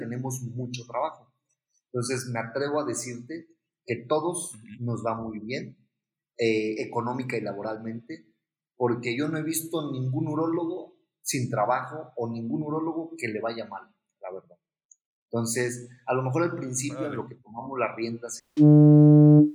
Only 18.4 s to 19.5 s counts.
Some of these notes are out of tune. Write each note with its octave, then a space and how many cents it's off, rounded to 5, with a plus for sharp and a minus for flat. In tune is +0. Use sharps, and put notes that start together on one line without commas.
D3 +30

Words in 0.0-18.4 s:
tenemos mucho trabajo. Entonces, me atrevo a decirte que todos nos va muy bien, eh, económica y laboralmente, porque yo no he visto ningún urólogo sin trabajo o ningún urólogo que le vaya mal, la verdad. Entonces, a lo mejor al principio, en lo que tomamos las riendas,